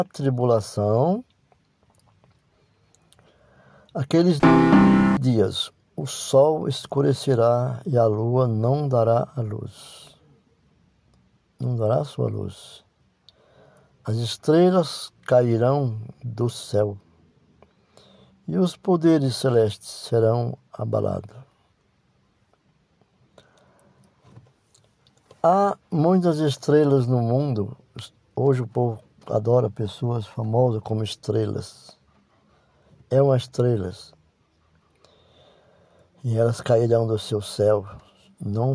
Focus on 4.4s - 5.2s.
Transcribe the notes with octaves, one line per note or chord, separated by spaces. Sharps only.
C3 E3
G2 C3